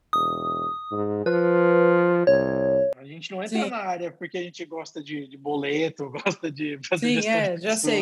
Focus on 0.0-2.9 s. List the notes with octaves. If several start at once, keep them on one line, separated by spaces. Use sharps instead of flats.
E1 D#6
G#2
F3 B4
C2 C#5